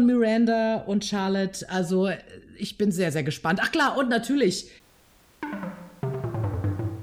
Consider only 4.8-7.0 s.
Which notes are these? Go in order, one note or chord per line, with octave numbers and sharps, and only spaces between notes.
D4
G3
F3
C3
C3
A#2
A2
G2
F2
G2
A2